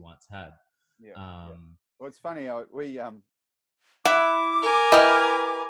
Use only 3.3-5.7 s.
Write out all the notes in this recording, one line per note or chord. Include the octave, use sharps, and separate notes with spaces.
E4 F#5 D6
A#4 G#5
E4 G4 B4 D#5 F6